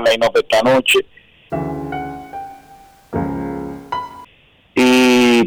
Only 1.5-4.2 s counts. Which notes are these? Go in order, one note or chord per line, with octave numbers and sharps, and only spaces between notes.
D2 C#3 E3 E5
F#5
G5
C#2 C#3 F3 A#3
B5